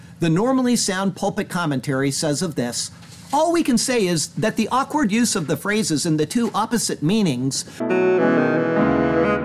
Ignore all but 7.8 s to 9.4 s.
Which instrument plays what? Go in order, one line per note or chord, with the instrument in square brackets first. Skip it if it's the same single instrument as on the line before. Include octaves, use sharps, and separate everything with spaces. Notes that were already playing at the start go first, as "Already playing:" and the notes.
Already playing: [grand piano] B2 A3 E4
[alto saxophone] F#3
[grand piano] B2 G#3 C#4 [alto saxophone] E3
[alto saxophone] D#3
E3
[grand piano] D#2 C#3 G#3
[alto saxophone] G#3